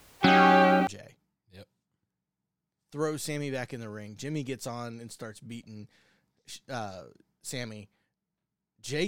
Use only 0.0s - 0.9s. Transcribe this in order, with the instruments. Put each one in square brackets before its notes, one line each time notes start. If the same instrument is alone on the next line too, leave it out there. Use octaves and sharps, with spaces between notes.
[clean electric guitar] F#3 D#4 [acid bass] C#4 [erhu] G4